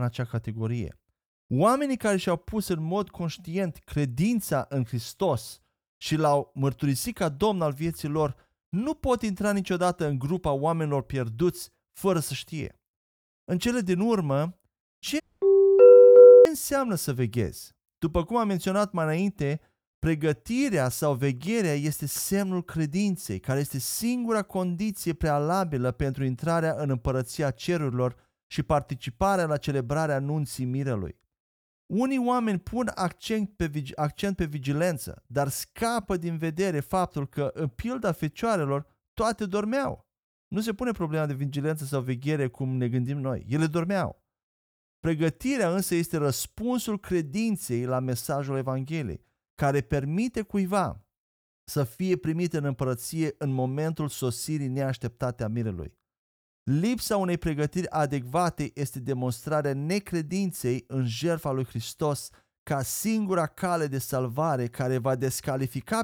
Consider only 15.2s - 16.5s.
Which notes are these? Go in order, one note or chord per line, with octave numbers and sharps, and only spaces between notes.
G4
B4
B4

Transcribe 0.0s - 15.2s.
în acea categorie. Oamenii care și-au pus în mod conștient credința în Hristos și l-au mărturisit ca Domn al vieții lor, nu pot intra niciodată în grupa oamenilor pierduți fără să știe. În cele din urmă, ce